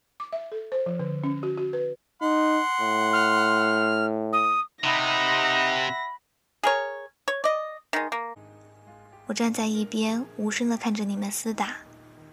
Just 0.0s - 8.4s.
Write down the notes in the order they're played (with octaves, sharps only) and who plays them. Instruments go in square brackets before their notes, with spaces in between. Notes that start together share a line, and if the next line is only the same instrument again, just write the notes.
[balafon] D6
E5
A4
C5
F3
D3
C#4
F#4
F#4
B4
[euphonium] D#4 [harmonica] F#5 C6
[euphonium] A2
[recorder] F6
D#6
[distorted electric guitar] C3 [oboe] D#4 [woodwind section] E5 F#5 B5 [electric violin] A#6
[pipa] G#4 A#4 C#5
C#5
D5 D#5
D#3 G#3
A#3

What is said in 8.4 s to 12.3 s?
我站在一边，无声地看着你们厮打。